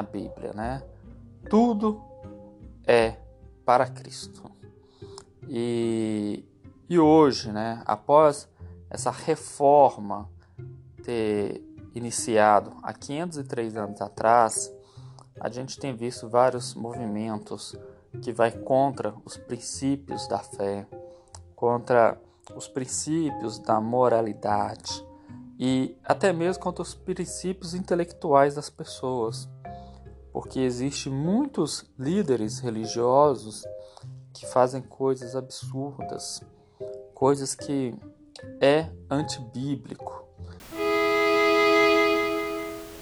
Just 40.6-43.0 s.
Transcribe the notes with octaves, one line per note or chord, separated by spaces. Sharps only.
E4 G#4